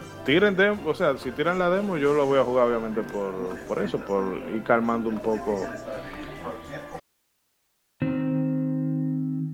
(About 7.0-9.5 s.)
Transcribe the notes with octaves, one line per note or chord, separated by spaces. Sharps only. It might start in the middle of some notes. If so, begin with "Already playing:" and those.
D#3 C4